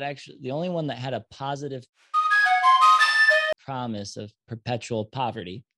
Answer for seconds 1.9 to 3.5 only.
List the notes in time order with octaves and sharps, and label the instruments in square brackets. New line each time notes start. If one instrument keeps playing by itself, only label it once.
[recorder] D#6
G#6
F#5
C6
D#6
A6
D#5